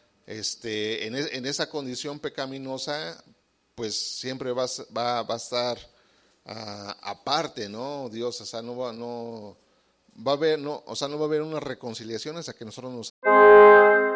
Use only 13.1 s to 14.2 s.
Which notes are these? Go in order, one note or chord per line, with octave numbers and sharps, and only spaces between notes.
G#3 C4 G#4 C5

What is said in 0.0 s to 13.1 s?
este, en, e, en esa condición pecaminosa, pues siempre va, va, va a estar uh, aparte, ¿no? Dios, o sea, no va, no, va a haber, no, o sea, no va a haber una reconciliación hasta que nosotros nos